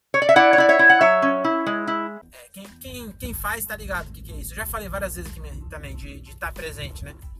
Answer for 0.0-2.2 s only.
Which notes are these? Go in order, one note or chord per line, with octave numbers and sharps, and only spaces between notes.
C#5
D5
E5
E4 D5 F#5
C#5
E4 D5
C#5 E5
E4
F#5
F#3 C#5 E5
C#4
E4
G#3
E4